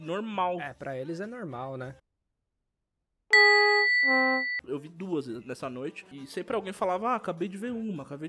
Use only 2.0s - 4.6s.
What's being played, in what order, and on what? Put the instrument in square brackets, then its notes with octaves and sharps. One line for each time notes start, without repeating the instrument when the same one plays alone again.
[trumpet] G#4 [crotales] B6
[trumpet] C4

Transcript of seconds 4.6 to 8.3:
Eu vi duas nessa noite e sempre alguém falava, ah, acabei de ver uma, acabei